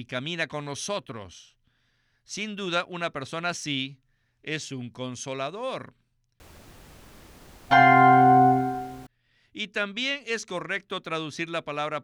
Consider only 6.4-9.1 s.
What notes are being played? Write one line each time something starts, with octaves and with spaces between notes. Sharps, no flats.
C3 F4 F#5 G5 C6